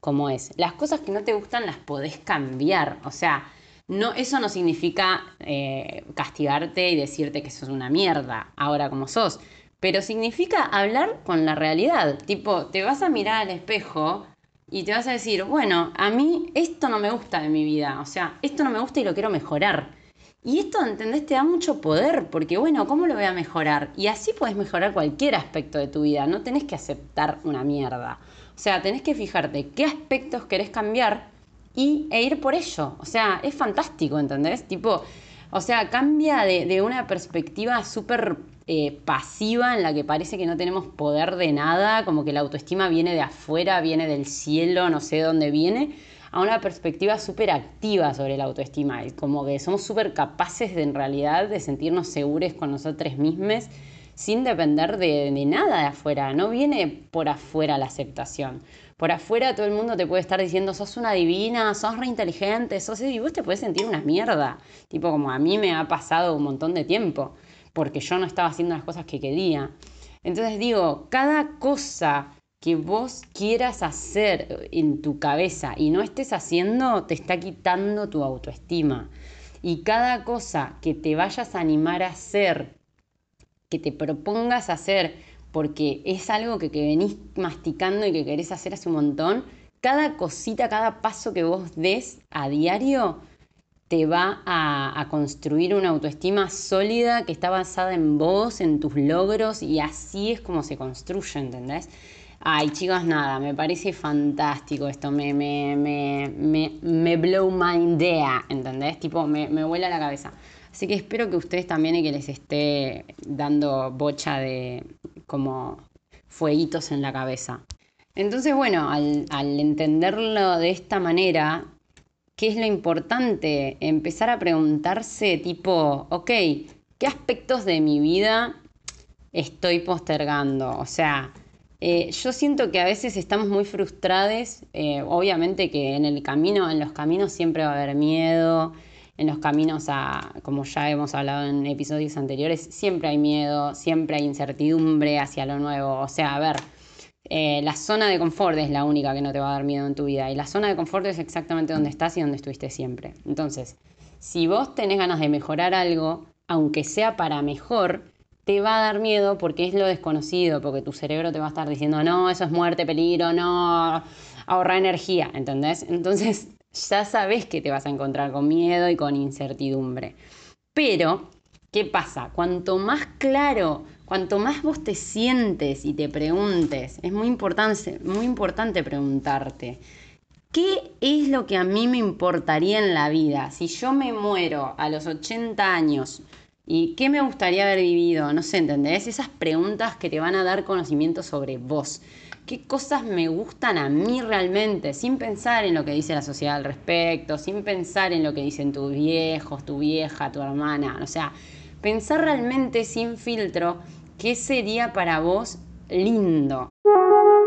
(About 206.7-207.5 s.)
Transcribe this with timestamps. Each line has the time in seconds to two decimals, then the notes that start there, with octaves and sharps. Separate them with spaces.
206.85 G#4
206.95 F#4
207.10 G#4
207.25 G#4